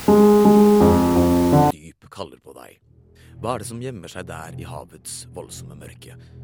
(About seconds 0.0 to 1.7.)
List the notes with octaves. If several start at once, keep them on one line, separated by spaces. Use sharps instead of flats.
G#3
G#3
F2
F2
D3